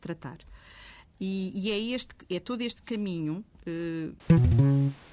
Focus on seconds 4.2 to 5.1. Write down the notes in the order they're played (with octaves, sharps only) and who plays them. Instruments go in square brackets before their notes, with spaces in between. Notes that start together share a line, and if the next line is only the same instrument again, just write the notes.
[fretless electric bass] E3
B2
E2
A#2
C#3